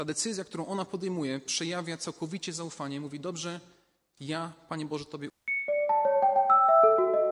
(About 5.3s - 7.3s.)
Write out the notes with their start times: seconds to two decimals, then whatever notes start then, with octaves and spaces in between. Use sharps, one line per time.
5.48 C#7
5.68 D5
5.89 A5
6.05 C#5
6.22 G5
6.36 G5
6.50 E6
6.69 E5
6.83 A4
6.98 F#4
7.14 D#5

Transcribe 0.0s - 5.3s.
decyzja, którą ona podejmuje, przejawia całkowicie zaufanie. Mówi, dobrze, ja, Panie Boże, Tobie